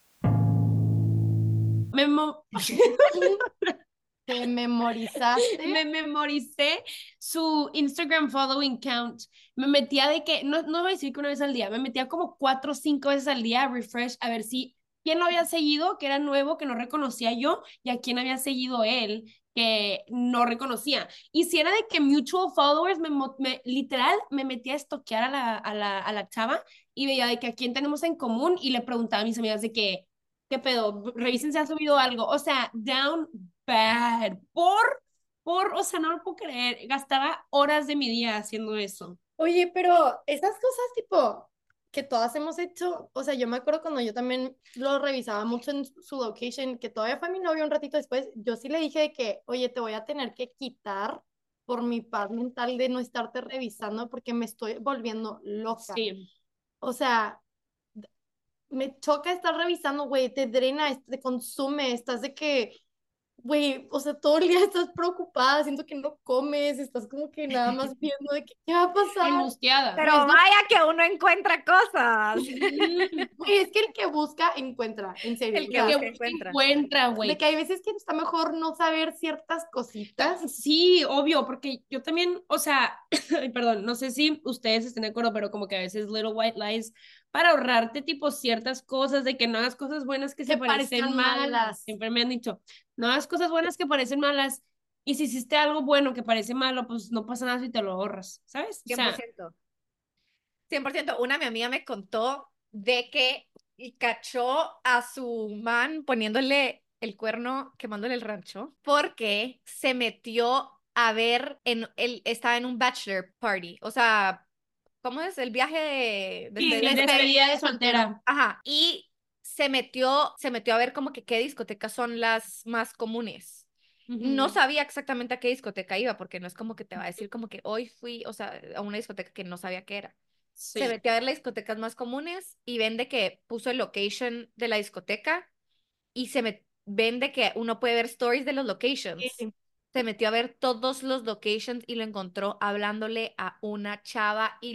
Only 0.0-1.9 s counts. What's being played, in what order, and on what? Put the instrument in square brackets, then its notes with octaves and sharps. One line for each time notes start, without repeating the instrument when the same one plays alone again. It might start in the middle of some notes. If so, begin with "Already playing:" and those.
[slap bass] A2 C#3 E3 A#3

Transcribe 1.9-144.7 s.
Me, Te memorizaste. me memoricé su Instagram following count. Me metía de que, no, no voy a decir que una vez al día, me metía como cuatro o cinco veces al día a refresh a ver si quién lo había seguido, que era nuevo, que no reconocía yo, y a quién había seguido él, que no reconocía. Y si era de que mutual followers, me, me literal me metía a estoquear a la, a, la, a la chava y veía de que a quién tenemos en común y le preguntaba a mis amigas de que, ¿qué pedo? Revisen si ha subido algo. O sea, down bad. Por, por, o sea, no lo puedo creer. Gastaba horas de mi día haciendo eso. Oye, pero esas cosas tipo que todas hemos hecho, o sea, yo me acuerdo cuando yo también lo revisaba mucho en su location, que todavía fue mi novio un ratito después, yo sí le dije de que, oye, te voy a tener que quitar por mi paz mental de no estarte revisando porque me estoy volviendo loca. Sí. O sea, me choca estar revisando, güey, te drena, te consume, estás de que güey, o sea, todo el día estás preocupada, siento que no comes, estás como que nada más viendo de que, qué va a pasar. Angustiada. Pero vaya que uno encuentra cosas. Güey, es que el que busca, encuentra, en serio. El que o sea, busca, encuentra. encuentra, güey. de que hay veces que está mejor no saber ciertas cositas. Sí, obvio, porque yo también, o sea, perdón, no sé si ustedes estén de acuerdo, pero como que a veces little white lies para ahorrarte tipo ciertas cosas, de que no hagas cosas buenas que se Que parecen parezcan malas. malas. Siempre me han dicho, no hagas cosas buenas que parecen malas. Y si hiciste algo bueno que parece malo, pues no pasa nada si te lo ahorras, ¿sabes? O sea, 100%. 100%. Una mi amiga me contó de que cachó a su man poniéndole el cuerno, quemándole el rancho, porque se metió a ver, en, él estaba en un bachelor party, o sea, ¿cómo es? El viaje de, de sí, despedida. despedida de soltera. Ajá, y se metió, se metió a ver como que qué discotecas son las más comunes. No Ujú. sabía exactamente a qué discoteca iba, porque no es como que te va a decir como que hoy fui, o sea, a una discoteca que no sabía qué era. Sí. Se metió a ver las discotecas más comunes y ven de que puso el location de la discoteca y se me ven de que uno puede ver stories de los locations. Sí. Se metió a ver todos los locations y lo encontró hablándole a una chava y